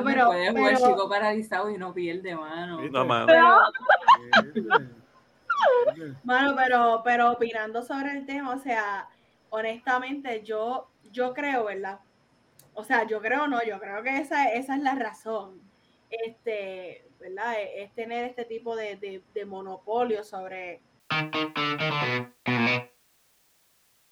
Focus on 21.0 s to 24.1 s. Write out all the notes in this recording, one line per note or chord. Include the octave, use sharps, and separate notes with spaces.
D#3
D#3
D3
D#3
D3
B2
B2
A#2
B2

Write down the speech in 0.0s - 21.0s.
pero- puede jugar pero- chico paralizado y no pierde mano. No, mano. Mano, pero, pero opinando sobre el tema, o sea, honestamente, yo, yo creo, ¿verdad? O sea, yo creo no, yo creo que esa, esa es la razón. Este, ¿verdad? Es, es tener este tipo de, de, de monopolio sobre